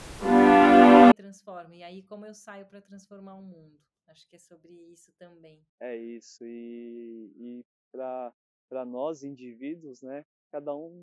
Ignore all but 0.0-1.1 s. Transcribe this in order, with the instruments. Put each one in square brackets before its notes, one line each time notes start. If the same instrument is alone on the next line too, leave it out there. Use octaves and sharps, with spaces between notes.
[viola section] G3 B3 D4 F4